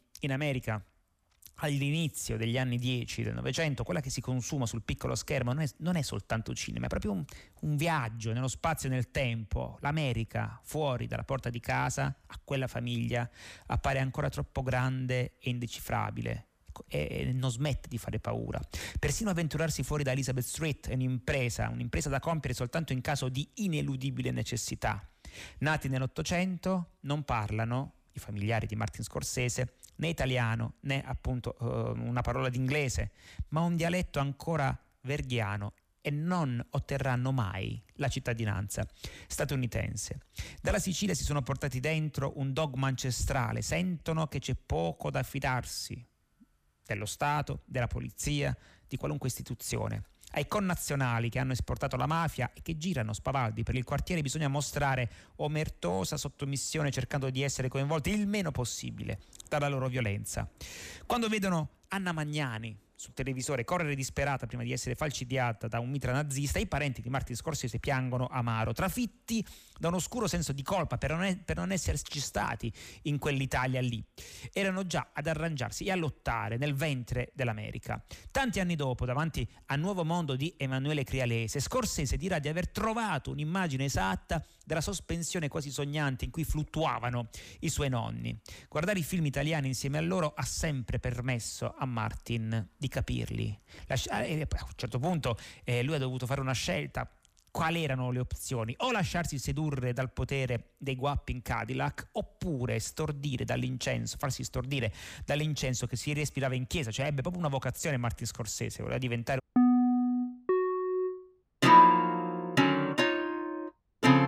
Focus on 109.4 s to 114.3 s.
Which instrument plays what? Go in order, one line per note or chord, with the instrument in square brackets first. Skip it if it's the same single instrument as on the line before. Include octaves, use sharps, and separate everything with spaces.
[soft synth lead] B3
F#4
[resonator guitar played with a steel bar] D3 F3 F#3 A#3 D#4 E4
D3 D#3 F#3 C#4
D#4 F4 C#5
C#3 F3 C4 A4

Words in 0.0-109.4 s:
in America all'inizio degli anni 10 del Novecento, quella che si consuma sul piccolo schermo non è, non è soltanto cinema, è proprio un, un, viaggio nello spazio e nel tempo. L'America, fuori dalla porta di casa, a quella famiglia, appare ancora troppo grande e indecifrabile e non smette di fare paura. Persino avventurarsi fuori da Elizabeth Street è un'impresa, un'impresa da compiere soltanto in caso di ineludibile necessità. Nati nell'Ottocento non parlano, i familiari di Martin Scorsese, né italiano né appunto uh, una parola d'inglese, ma un dialetto ancora verghiano e non otterranno mai la cittadinanza statunitense. Dalla Sicilia si sono portati dentro un dogma ancestrale, sentono che c'è poco da fidarsi dello Stato, della polizia, di qualunque istituzione. Ai connazionali che hanno esportato la mafia e che girano spavaldi per il quartiere bisogna mostrare omertosa sottomissione cercando di essere coinvolti il meno possibile dalla loro violenza. Quando vedono Anna Magnani, sul televisore correre disperata prima di essere falcidiata da un mitra nazista, i parenti di Martin Scorsese piangono amaro, trafitti da un oscuro senso di colpa per non, è, per non esserci stati in quell'Italia lì. Erano già ad arrangiarsi e a lottare nel ventre dell'America. Tanti anni dopo, davanti al nuovo mondo di Emanuele Crialese, Scorsese dirà di aver trovato un'immagine esatta della sospensione quasi sognante in cui fluttuavano i suoi nonni. Guardare i film italiani insieme a loro ha sempre permesso a Martin di capirli. Lascia- eh, a un certo punto eh, lui ha dovuto fare una scelta quali erano le opzioni? O lasciarsi sedurre dal potere dei guappi in Cadillac, oppure stordire dall'incenso, farsi stordire dall'incenso che si respirava in chiesa, cioè ebbe proprio una vocazione Martin Scorsese, voleva diventare